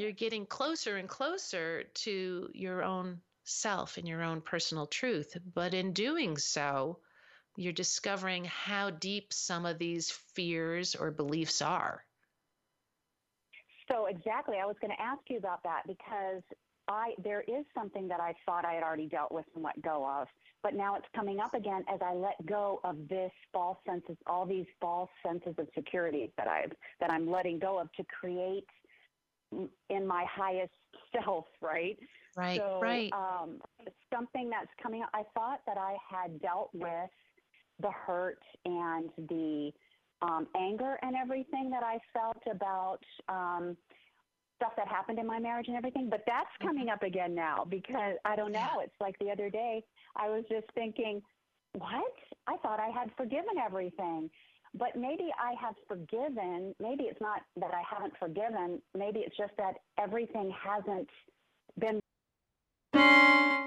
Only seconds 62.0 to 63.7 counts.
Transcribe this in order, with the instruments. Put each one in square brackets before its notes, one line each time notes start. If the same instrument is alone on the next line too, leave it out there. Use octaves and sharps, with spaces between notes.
[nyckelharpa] C#4 C6 [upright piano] D4